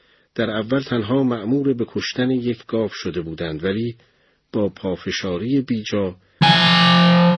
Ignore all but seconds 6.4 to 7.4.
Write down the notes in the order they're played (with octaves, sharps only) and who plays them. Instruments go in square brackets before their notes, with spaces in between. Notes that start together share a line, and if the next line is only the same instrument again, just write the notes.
[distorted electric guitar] F3 G#5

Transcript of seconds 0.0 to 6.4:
در اول تنها مأمور به کشتن یک گاو شده بودند ولی با پافشاری بیجا